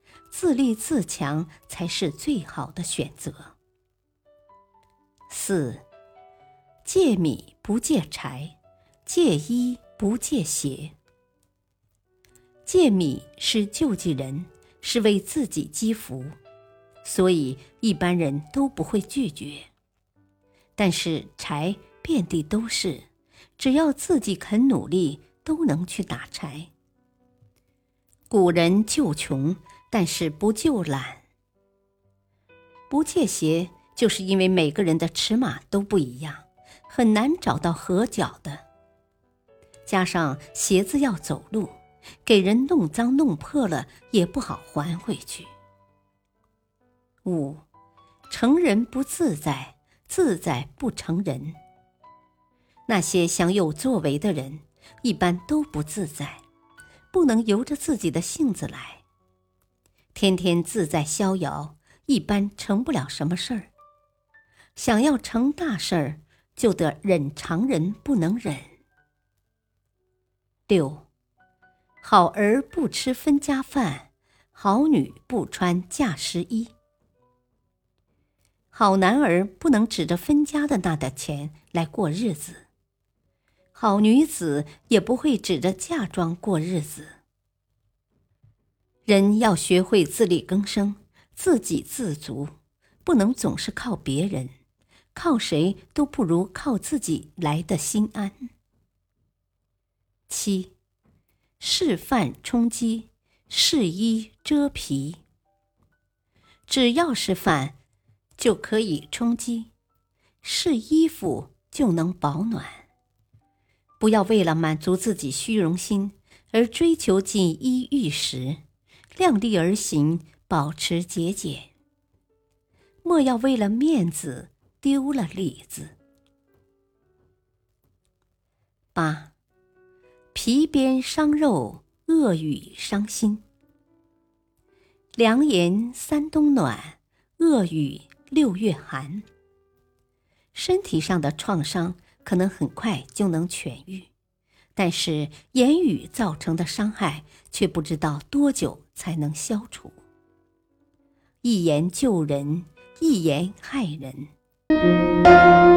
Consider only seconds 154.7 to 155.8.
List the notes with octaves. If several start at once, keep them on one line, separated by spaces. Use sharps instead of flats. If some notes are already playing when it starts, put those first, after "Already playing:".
Already playing: D#4
F3
F3 F4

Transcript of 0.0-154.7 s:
自立自强才是最好的选择。四，借米不借柴，借衣不借鞋。借米是救济人，是为自己积福，所以一般人都不会拒绝。但是柴遍地都是，只要自己肯努力，都能去打柴。古人救穷，但是不救懒。不借鞋，就是因为每个人的尺码都不一样，很难找到合脚的。加上鞋子要走路。给人弄脏弄破了也不好还回去。五，成人不自在，自在不成人。那些想有作为的人，一般都不自在，不能由着自己的性子来。天天自在逍遥，一般成不了什么事儿。想要成大事儿，就得忍常人不能忍。六。好儿不吃分家饭，好女不穿嫁时衣。好男儿不能指着分家的那点钱来过日子，好女子也不会指着嫁妆过日子。人要学会自力更生，自给自足，不能总是靠别人，靠谁都不如靠自己来的心安。七。示饭充饥，是衣遮皮。只要是饭，就可以充饥；试衣服，就能保暖。不要为了满足自己虚荣心而追求锦衣玉食，量力而行，保持节俭。莫要为了面子丢了里子。八。皮鞭伤肉，恶语伤心。良言三冬暖，恶语六月寒。身体上的创伤可能很快就能痊愈，但是言语造成的伤害却不知道多久才能消除。一言救人，一言害人，